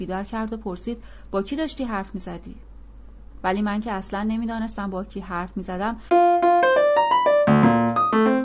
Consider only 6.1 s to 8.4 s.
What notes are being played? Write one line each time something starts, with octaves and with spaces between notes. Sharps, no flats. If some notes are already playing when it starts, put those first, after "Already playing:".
F4
F4
C5
D5
A#5
B5
D5
D2
A#2
D#6
A3
C4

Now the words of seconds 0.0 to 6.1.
بیدار کرد و پرسید با کی داشتی حرف می‌زدی؟ ولی من که اصلا نمی‌دانستم با کی حرف می‌زدم.